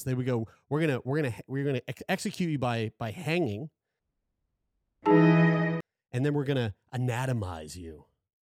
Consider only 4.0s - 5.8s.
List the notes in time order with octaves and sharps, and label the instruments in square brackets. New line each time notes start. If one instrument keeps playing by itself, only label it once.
[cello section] E3 D#5 [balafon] D#4 G#4 A5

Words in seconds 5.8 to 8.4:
and then we're gonna anatomize you